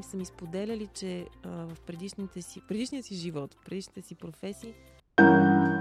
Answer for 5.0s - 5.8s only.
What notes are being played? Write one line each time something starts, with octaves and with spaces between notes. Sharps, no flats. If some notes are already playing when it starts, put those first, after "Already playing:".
G2 E3 C#4 A#4 F#5 G6